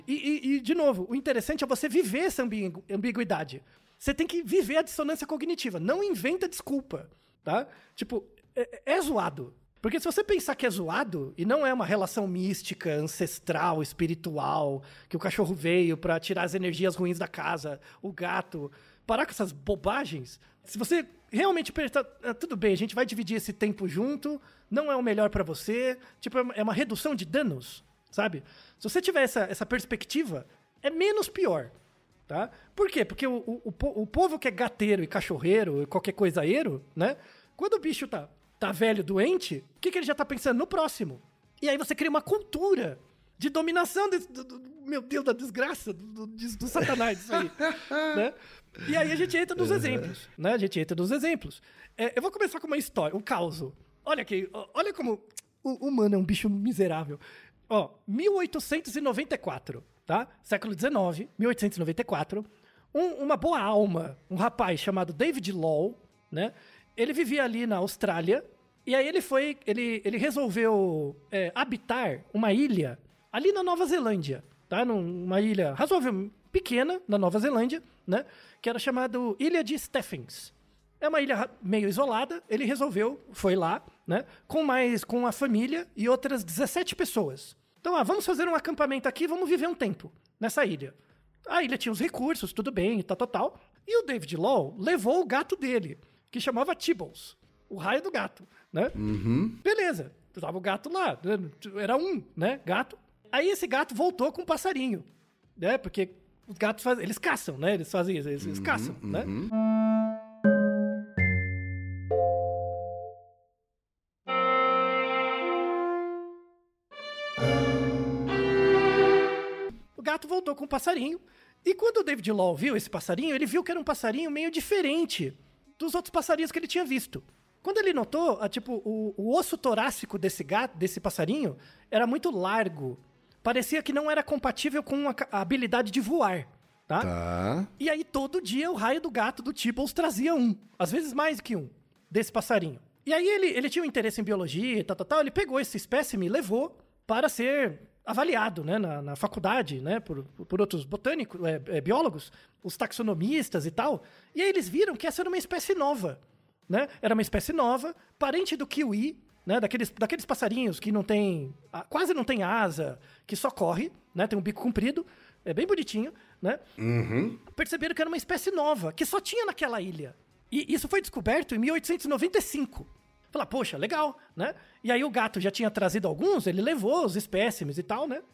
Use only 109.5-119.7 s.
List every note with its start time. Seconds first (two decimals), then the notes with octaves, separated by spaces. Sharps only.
109.51 A3
110.44 G#3 C#5 G6
111.18 F#2 A6 C7
112.11 A4 C5 F5
114.27 F#3 A#3 C4
115.40 F4
116.96 D5
117.38 C2 A#2 C#3
118.28 E3 G4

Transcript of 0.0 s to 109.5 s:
E, e- e, de novo, o interessante é você viver essa ambi- ambiguidade. Você tem que viver a dissonância cognitiva. Não inventa desculpa, tá? Tipo, é, é zoado. Porque se você pensar que é zoado e não é uma relação mística, ancestral, espiritual, que o cachorro veio pra tirar as energias ruins da casa, o gato, parar com essas bobagens. Se você realmente pensar, "Ah, tudo bem, a gente vai dividir esse tempo junto, não é o melhor pra você, tipo, é uma- redução de danos, sabe? Se você tiver essa, essa perspectiva, é menos pior. Tá? Por quê? Porque o, o, o povo que é gateiro e cachorreiro, e qualquer coisaeiro, né? Quando o bicho tá, tá velho, doente, o que, que ele já tá pensando? No próximo. E aí você cria uma cultura de dominação desse, do, do- meu Deus, da desgraça, do, do, do satanás, isso aí. né? E aí a gente entra nos exemplos, né? A gente entra nos exemplos. É, eu vou começar com uma história, um caos. Olha aqui, olha como o humano é um bicho miserável. Ó, 1894, tá? Século XIX, 1894. Um- uma boa alma, um rapaz chamado David Law, né? Ele vivia ali na Austrália e aí ele foi, ele, ele resolveu é, habitar uma ilha ali na Nova Zelândia, tá? Numa ilha razoavelmente pequena na Nova Zelândia, né? Que era chamado Ilha de Stephens. É uma ilha meio isolada. Ele resolveu, foi lá, né? Com mais, com a família e outras 17 pessoas. Então, ah, vamos fazer um acampamento aqui, vamos viver um tempo nessa ilha. A ilha tinha os recursos, tudo bem, tal, tal, tal. E o David Law levou o gato dele, que chamava Tibbles, o raio do gato, né? Beleza, tava o gato lá, né? era um, né, gato. Aí esse gato voltou com um passarinho, né? Porque os gatos eles caçam, né? Eles fazem isso, eles, eles caçam, né?